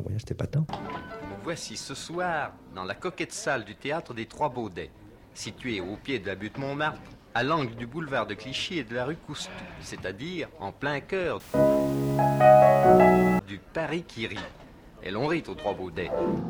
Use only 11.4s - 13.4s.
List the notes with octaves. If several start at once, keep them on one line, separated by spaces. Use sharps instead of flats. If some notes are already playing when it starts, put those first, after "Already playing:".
C#2 C#3 G#3 B4 D#5
E5 G#5
D#5 F#5
C#5 E5
B1 B2 F#3 D#5 F#5
E5 G#5